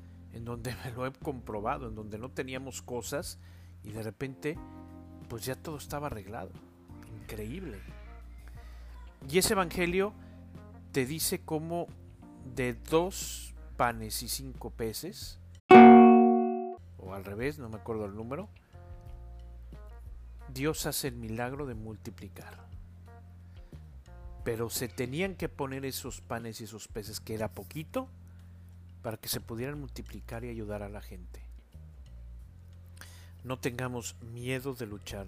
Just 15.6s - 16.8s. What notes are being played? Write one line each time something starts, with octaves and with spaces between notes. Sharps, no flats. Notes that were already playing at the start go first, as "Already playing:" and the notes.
A#3 F#4